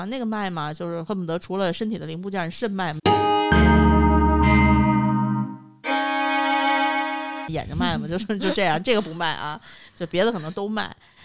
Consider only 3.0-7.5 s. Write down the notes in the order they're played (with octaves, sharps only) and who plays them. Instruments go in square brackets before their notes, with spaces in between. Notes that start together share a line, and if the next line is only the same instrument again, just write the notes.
[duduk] D#4 [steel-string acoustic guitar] G#4
[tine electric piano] D2 G6 [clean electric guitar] F3 F#3 D4
[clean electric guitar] C3 G3 G#3
[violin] C#4 D#4